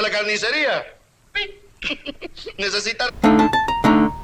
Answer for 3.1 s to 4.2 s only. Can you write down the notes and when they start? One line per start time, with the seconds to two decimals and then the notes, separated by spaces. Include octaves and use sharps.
3.24 D3 A3 D#4 F5
3.39 A5
3.53 A5
3.68 A#5
3.84 D3 A3 D#4 A#5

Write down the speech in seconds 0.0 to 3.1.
la carnicería? ¿Necesitas